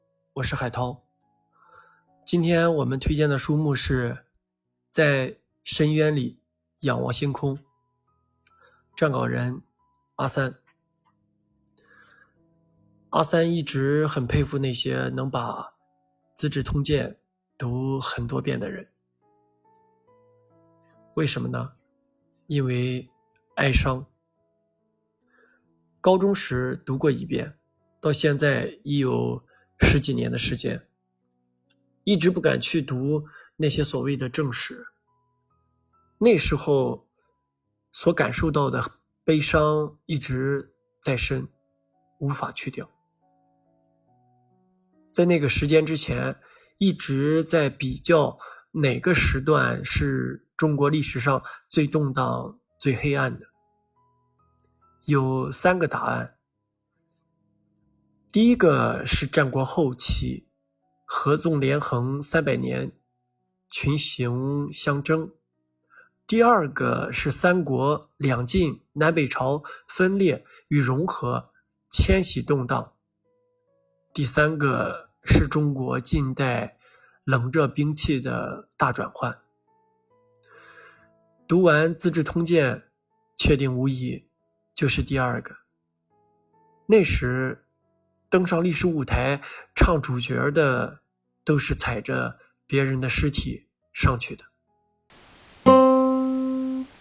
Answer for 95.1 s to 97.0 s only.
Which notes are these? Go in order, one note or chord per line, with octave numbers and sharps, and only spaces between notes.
C4 C5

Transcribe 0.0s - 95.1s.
我是海涛。今天我们推荐的书目是《在深渊里仰望星空》，撰稿人阿三。阿三一直很佩服那些能把《资治通鉴》读很多遍的人，为什么呢？因为哀伤。高中时读过一遍，到现在已有十几年的时间，一直不敢去读那些所谓的正史。那时候所感受到的悲伤一直在身，无法去掉。在那个时间之前，一直在比较哪个时段是中国历史上最动荡、最黑暗的。有三个答案。第一个是战国后期，合纵连横三百年，群雄相争；第二个是三国两晋南北朝分裂与融合，迁徙动荡；第三个是中国近代冷热兵器的大转换。读完《资治通鉴》，确定无疑。就是第二个。那时，登上历史舞台唱主角的，都是踩着别人的尸体上去的，